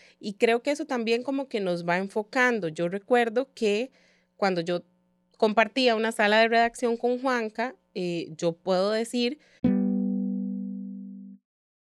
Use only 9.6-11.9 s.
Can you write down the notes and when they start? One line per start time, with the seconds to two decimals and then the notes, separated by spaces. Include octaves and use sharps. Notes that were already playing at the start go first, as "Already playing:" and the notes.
9.64 G3 A3 B3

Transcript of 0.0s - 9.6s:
y creo que eso también como que nos va enfocando. Yo recuerdo que cuando yo compartía una sala de redacción con Juanca, eh, yo puedo decir